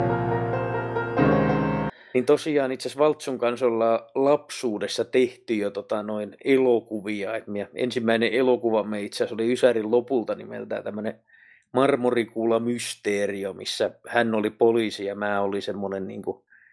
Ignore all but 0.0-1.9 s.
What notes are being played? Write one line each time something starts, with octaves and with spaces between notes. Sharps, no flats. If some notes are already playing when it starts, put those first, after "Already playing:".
Already playing: C2 A#2 F3 A#3 C#5
A#4
A#4
C5
A#4
A#4
C#2 C3 D#3 G#3 C5
C#5
C5
C5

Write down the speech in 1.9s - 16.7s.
Niin tosiaan itse asiassa Valtsun kanssa ollaan lapsuudessa tehty jo tota noin elokuvia. Et ensimmäinen elokuva me itse asiassa oli Ysärin lopulta nimeltään tämmöinen Marmorikuula Mysteerio, missä hän oli poliisi ja mä olin semmoinen niin kuin